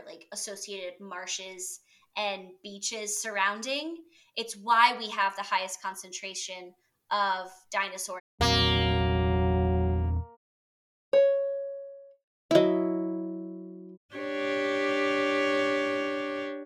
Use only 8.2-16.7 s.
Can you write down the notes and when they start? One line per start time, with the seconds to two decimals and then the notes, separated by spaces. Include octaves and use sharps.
8.41 E2 A#2 F#3 A#3 C4
11.13 C#5
12.51 F#3 E4 D#5 E5
14.15 D4 G4 C#5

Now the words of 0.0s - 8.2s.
like associated marshes and beaches surrounding. It's why we have the highest concentration of dinosaur